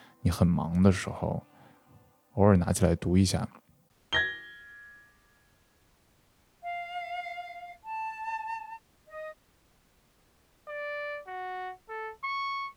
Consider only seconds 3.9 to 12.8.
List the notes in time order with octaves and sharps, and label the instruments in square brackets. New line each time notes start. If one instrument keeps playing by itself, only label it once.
[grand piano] G#6 A#6 G7
[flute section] F5
A5
D#5
[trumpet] D5
F#4
A4
C#6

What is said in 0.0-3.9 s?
你很忙的时候，偶尔拿起来读一下。